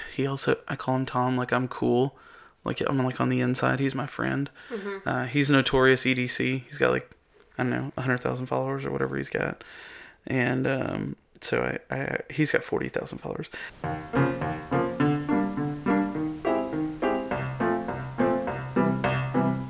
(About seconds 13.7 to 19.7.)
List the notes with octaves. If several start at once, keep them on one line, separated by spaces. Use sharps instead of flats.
D#2
C#3 F3 A#3
D#2
C#3 F3 A#3
D3
G3 A#3 D4
D3
G3 A#3 D4
D#3
G#3 C4 E4 G4
D#3
G#3 C4 E4 G4
C2
A#2 F3 A3 C4
C2
A#2 F3 A3 C4
C2
C3 E3 G3
C2
C3 E3 G3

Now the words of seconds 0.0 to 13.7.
he also I call him Tom like I'm cool, like I'm like on the inside. He's my friend. Uh, he's notorious EDC. He's got like I don't know hundred thousand followers or whatever he's got, and um, so I, I he's got forty thousand followers.